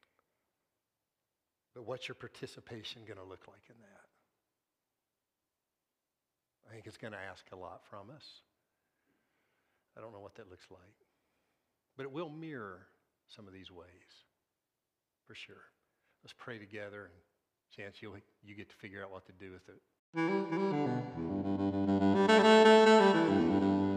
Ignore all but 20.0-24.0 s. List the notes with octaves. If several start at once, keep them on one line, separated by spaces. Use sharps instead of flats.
E3
G3
E3
G3
D3
B2
E2
G2
G2
G2
G2
G2
G2
G3
A3
G3
A3
A3
A3
G3
E3
G2
E2
G2
G2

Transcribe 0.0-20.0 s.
But what's your participation going to look like in that? I think it's going to ask a lot from us. I don't know what that looks like. But it will mirror some of these ways, for sure. Let's pray together, and chance you you get to figure out what to do with the